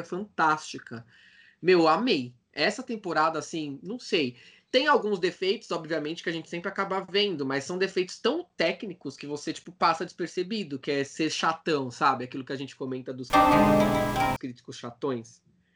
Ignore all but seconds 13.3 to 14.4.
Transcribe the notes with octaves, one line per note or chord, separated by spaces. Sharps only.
C4 D4 D#4 G4 C5
B2 D3 G#3
E4
E4
C4 A#4